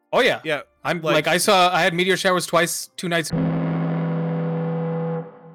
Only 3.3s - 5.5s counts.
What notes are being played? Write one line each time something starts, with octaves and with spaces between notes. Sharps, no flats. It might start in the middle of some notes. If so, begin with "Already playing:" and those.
E3 G#3 C4